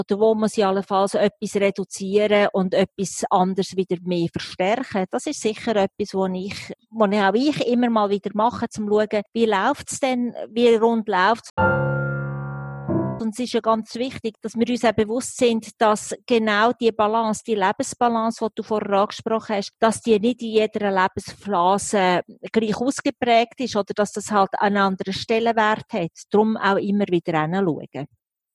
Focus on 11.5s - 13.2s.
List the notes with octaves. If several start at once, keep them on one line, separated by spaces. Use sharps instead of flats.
C#2 C5 A5 F6
C2 E4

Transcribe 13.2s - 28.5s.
Und es ist ja ganz wichtig, dass wir uns auch bewusst sind, dass genau die Balance, die Lebensbalance, die du vorher angesprochen hast, dass die nicht in jeder Lebensphase gleich ausgeprägt ist oder dass das halt einen anderen Stellenwert hat. Darum auch immer wieder hinschauen.